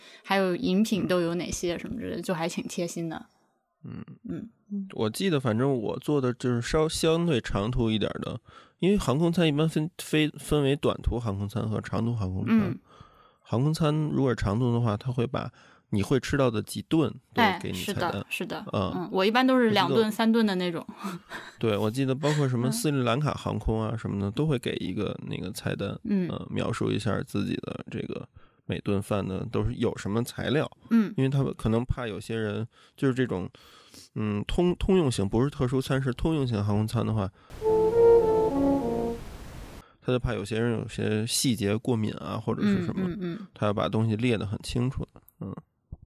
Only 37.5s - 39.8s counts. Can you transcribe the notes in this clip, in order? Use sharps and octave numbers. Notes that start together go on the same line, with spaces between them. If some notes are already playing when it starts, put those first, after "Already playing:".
A2 F3 A4
A2 F3 A#4
F2 C#3 E3 A4
G2 D3 F3 C#4
E2 D3 F3 A#3